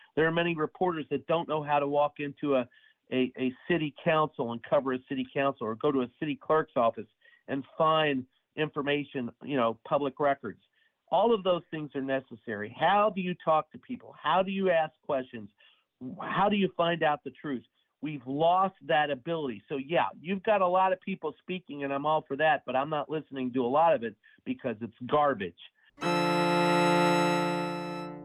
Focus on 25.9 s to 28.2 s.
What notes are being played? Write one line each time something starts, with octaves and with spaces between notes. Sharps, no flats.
D3 F3 E6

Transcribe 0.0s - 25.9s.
There are many reporters that don't know how to walk into a a, a city council and cover a city council or go to a city clerk's office and find information, you know, public records. All of those things are necessary. How do you talk to people? How do you ask questions? How do you find out the truth? We've lost that ability. So, yeah, you've got a lot of people speaking, and I'm all for that, but I'm not listening to a lot of it because it's garbage.